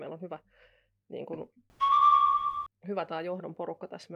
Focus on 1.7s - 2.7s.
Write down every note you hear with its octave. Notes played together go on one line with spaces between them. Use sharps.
C#6
D6
D6
C#6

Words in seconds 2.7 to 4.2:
hyvä tämä johdon porukka tässä.